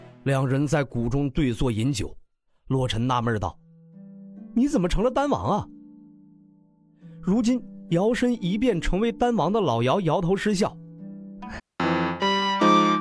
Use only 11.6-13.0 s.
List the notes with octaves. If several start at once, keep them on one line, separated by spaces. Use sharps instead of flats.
F2 E3
G3 B5
F3 G#3 D#4 D6